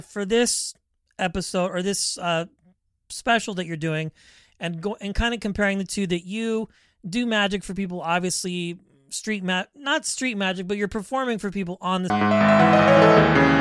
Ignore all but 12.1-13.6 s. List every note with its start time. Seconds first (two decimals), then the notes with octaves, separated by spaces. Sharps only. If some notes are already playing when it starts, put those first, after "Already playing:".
Already playing: G#2 F#5
12.21 G#2
12.31 E5
12.40 G#1
12.48 E5
12.59 E3 F#5
12.73 D#5
12.79 G#1
12.88 C#5
12.97 E3
13.02 A4
13.16 D#2 G#4
13.35 C#3